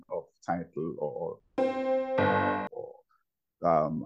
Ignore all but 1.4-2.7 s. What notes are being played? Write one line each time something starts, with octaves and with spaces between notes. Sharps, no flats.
C4
G1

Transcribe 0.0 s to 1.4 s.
of title or,